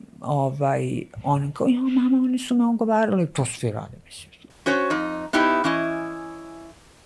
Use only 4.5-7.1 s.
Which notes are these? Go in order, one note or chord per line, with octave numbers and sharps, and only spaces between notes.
C#4 F#4 C5 C#5
F2 D#4
B3 D#4 E4 G4 D#5
E3 C#4 E4 D#5